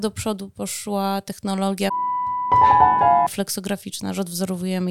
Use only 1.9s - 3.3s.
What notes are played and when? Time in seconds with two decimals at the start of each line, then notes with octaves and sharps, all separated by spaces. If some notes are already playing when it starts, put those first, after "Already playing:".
Already playing: B5
2.52 B5
2.61 A5
2.70 G#5
2.80 F#5 A5
3.01 F5 G#5